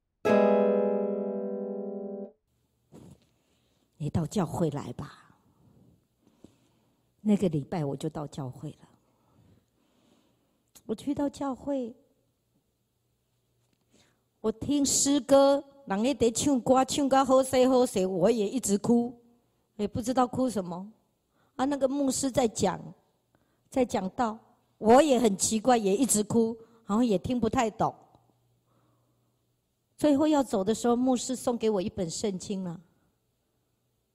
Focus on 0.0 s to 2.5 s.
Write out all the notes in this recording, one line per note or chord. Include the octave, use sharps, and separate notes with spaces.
G3 G#3 B3 G#4 E5